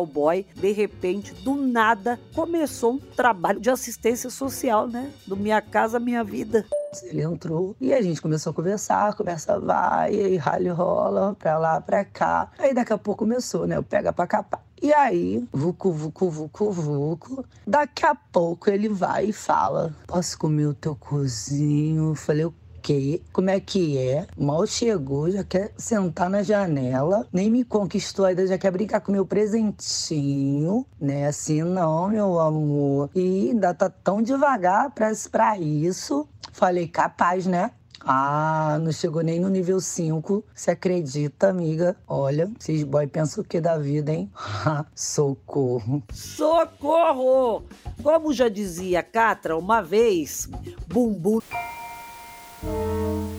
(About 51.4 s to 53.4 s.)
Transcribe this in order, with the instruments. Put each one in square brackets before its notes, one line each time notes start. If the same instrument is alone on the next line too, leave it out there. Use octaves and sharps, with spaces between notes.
[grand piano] F5 A#5 D7
[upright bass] F2 G#3 [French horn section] A3 D#4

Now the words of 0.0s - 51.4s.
o boy, de repente, do nada, começou um trabalho de assistência social, né? Do Minha Casa Minha Vida. Ele entrou e a gente começou a conversar, conversa vai, e rally rola, pra lá, pra cá. Aí daqui a pouco começou, né? O pega pra capar. E aí, vucu, vucu, vucu, vucu. Daqui a pouco ele vai e fala: Posso comer o teu cozinho? Eu falei, o quê? Como é que é? Mal chegou, já quer sentar na janela, nem me conquistou ainda, já quer brincar com meu presentinho, né? Assim, não, meu amor. E ainda tá tão devagar pra, pra isso. Falei, capaz, né? Ah, não chegou nem no nível 5. Você acredita, amiga? Olha, esses boy pensam o que da vida, hein? Socorro. Socorro! Como já dizia Catra uma vez, bumbum